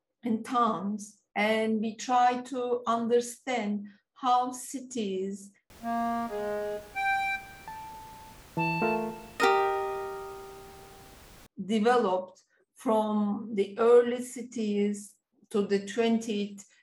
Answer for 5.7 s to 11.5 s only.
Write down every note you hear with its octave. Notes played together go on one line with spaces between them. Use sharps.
A#3
G#3
G5
A5
E3 A5
A3 F4 A#4
G4 A#4 D#5